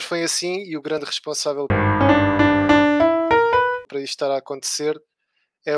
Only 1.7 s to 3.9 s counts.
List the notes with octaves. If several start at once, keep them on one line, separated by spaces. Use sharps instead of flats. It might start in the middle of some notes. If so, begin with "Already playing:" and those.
Already playing: G#1 G2 D#3
C#4
D4
D4
D4
E4
A#4
B4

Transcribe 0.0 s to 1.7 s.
foi assim e o grande responsável